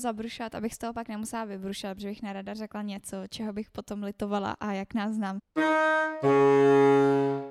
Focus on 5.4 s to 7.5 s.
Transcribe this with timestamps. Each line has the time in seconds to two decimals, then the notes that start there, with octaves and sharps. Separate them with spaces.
5.57 D#4
6.23 C#3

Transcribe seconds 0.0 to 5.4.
zabrušovat, abych z toho pak nemusela vybrušovat, protože bych nerada řekla něco, čeho bych potom litovala a jak nás znám